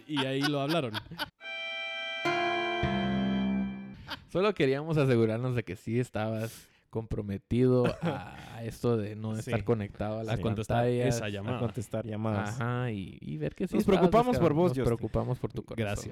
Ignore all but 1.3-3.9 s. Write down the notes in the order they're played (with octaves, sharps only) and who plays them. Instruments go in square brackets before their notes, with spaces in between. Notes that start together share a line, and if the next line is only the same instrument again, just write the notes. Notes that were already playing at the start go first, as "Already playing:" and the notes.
[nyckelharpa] E5 G5
[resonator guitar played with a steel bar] A2 F4
[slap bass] C2 C3